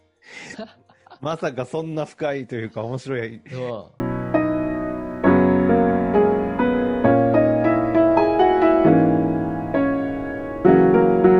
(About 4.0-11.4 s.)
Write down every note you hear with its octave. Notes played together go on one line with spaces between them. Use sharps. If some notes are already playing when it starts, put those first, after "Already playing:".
Already playing: B2 F#3 C#4 E4
D#4 D#5
F#2 C#3 F#3 B3 C#4 C#5
A#3 A#4
G#3 G#4
B3 B4
A#2 A#3 C#4 C#5
D#4 D#5
E4 E5
E4 E5
G#4 G#5
F#4 F#5
E4 E5
G#2 E3 A#3 C#4
C#4 C#5
C#3 E3 F#3 A#3 C#4 F#4
A#3 A#4
F#3 F#4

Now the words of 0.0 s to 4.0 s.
まさかそんな深いというか面白いよ。そう。